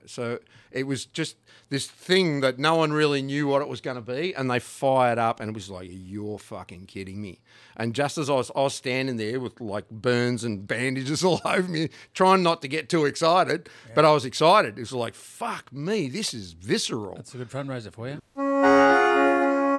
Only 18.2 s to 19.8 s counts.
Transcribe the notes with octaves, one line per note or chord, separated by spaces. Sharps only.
C#4
G#4 F#5 A#5
F4
C#4
C#4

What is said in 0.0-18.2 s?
So it was just this thing that no one really knew what it was going to be, and they fired up, and it was like, "You're fucking kidding me!" And just as I was, I was standing there with like burns and bandages all over me, trying not to get too excited, but I was excited. It was like, "Fuck me, this is visceral." That's a good fundraiser for you.